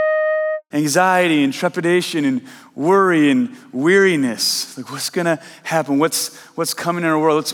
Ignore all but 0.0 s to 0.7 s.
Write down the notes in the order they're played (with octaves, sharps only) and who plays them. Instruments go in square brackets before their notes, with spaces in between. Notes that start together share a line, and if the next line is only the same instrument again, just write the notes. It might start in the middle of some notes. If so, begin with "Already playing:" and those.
Already playing: [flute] D#5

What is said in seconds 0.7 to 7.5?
anxiety and trepidation and worry and weariness? Like, what's going to happen? What's, what's coming in our world? What's,